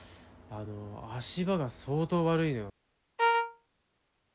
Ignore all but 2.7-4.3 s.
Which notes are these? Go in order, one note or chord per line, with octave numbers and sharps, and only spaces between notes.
A#4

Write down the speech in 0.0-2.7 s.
あの足場が相当悪いのよ。